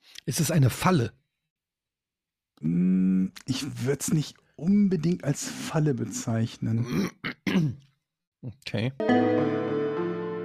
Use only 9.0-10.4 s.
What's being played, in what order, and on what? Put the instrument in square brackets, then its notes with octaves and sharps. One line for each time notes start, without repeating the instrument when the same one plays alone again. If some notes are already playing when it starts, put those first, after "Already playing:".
Already playing: [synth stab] A3 [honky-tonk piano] D#4
[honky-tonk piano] A2 [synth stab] B3
[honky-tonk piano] D3
D3
F3